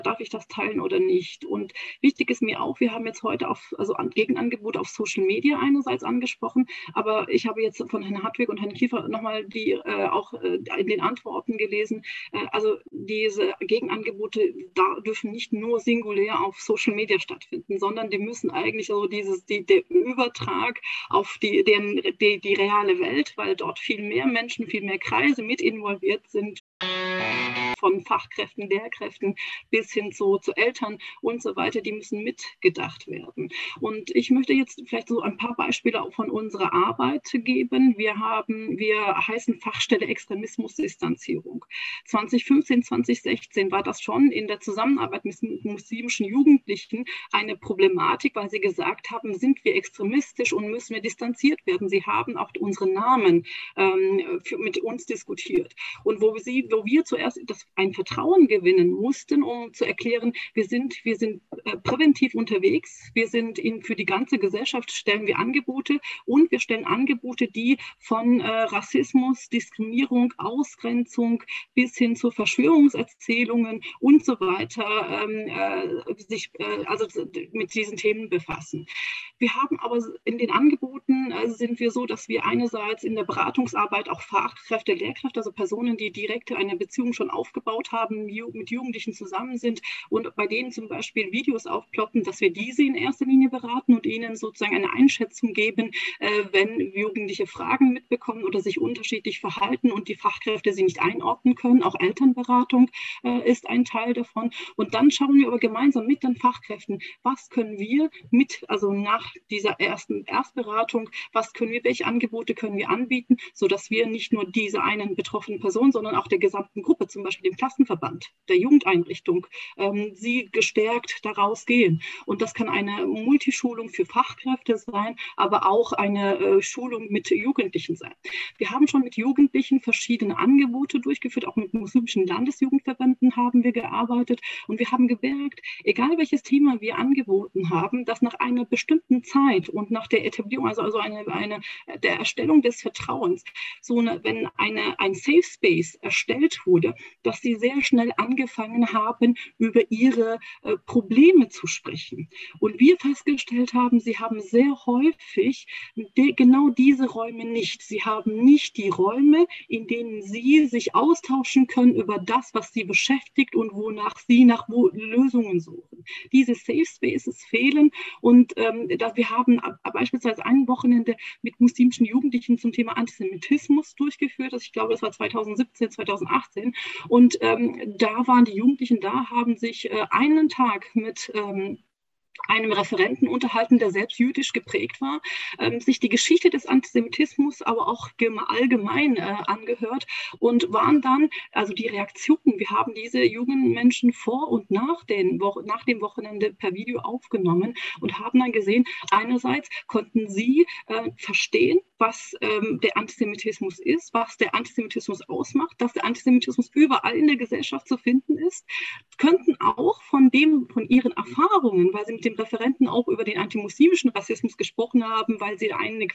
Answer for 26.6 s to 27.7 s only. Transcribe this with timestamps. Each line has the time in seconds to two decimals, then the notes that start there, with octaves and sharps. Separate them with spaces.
26.82 F#3
27.20 A2
27.32 B2
27.56 B2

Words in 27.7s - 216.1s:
von Fachkräften, Lehrkräften bis hin zu, zu Eltern und so weiter, die müssen mitgedacht werden. Und ich möchte jetzt vielleicht so ein paar Beispiele auch von unserer Arbeit geben. Wir haben, wir heißen Fachstelle Extremismusdistanzierung. 2015, 2016 war das schon in der Zusammenarbeit mit muslimischen Jugendlichen eine Problematik, weil sie gesagt haben, sind wir extremistisch und müssen wir distanziert werden. Sie haben auch unsere Namen ähm, für, mit uns diskutiert. Und wo, sie, wo wir zuerst das, ein Vertrauen gewinnen mussten, um zu erklären, wir sind, wir sind äh, präventiv unterwegs, wir sind in, für die ganze Gesellschaft, stellen wir Angebote und wir stellen Angebote, die von äh, Rassismus, Diskriminierung, Ausgrenzung bis hin zu Verschwörungserzählungen und so weiter ähm, äh, sich äh, also mit diesen Themen befassen. Wir haben aber in den Angeboten äh, sind wir so, dass wir einerseits in der Beratungsarbeit auch Fachkräfte, Lehrkräfte, also Personen, die direkt eine Beziehung schon aufgebaut haben, mit Jugendlichen zusammen sind und bei denen zum Beispiel Videos aufploppen, dass wir diese in erster Linie beraten und ihnen sozusagen eine Einschätzung geben, äh, wenn Jugendliche Fragen mitbekommen oder sich unterschiedlich verhalten und die Fachkräfte sie nicht einordnen können können. Auch Elternberatung äh, ist ein Teil davon. Und dann schauen wir aber gemeinsam mit den Fachkräften, was können wir mit, also nach dieser ersten Erstberatung, was können wir, welche Angebote können wir anbieten, sodass wir nicht nur diese einen betroffenen Person, sondern auch der gesamten Gruppe, zum Beispiel dem Klassenverband, der Jugendeinrichtung, ähm, sie gestärkt daraus gehen. Und das kann eine Multischulung für Fachkräfte sein, aber auch eine äh, Schulung mit Jugendlichen sein. Wir haben schon mit Jugendlichen verschiedene Angebote durchgeführt, auch mit muslimischen Landesjugendverbänden haben wir gearbeitet und wir haben gemerkt, egal welches Thema wir angeboten haben, dass nach einer bestimmten Zeit und nach der Etablierung, also, also eine, eine, der Erstellung des Vertrauens, so eine, wenn eine, ein Safe Space erstellt wurde, dass sie sehr schnell angefangen haben, über ihre äh, Probleme zu sprechen. Und wir festgestellt haben, sie haben sehr häufig die, genau diese Räume nicht. Sie haben nicht die Räume, in denen sie sich austauschen können über das, was sie beschäftigt und wonach sie nach Lösungen suchen. Diese Safe Spaces fehlen und ähm, da, wir haben beispielsweise ein Wochenende mit muslimischen Jugendlichen zum Thema Antisemitismus durchgeführt. Das, ich glaube, das war 2017, 2018. Und ähm, da waren die Jugendlichen da, haben sich äh, einen Tag mit ähm, einem Referenten unterhalten, der selbst jüdisch geprägt war, ähm, sich die Geschichte des Antisemitismus, aber auch allgemein äh, angehört und waren dann, also die Reaktionen, wir haben diese jungen Menschen vor und nach, den Wo nach dem Wochenende per Video aufgenommen und haben dann gesehen, einerseits konnten sie äh, verstehen, was ähm, der Antisemitismus ist, was der Antisemitismus ausmacht, dass der Antisemitismus überall in der Gesellschaft zu finden ist, könnten auch von dem, von ihren Erfahrungen, weil sie mit dem Referenten auch über den antimuslimischen Rassismus gesprochen haben, weil sie einige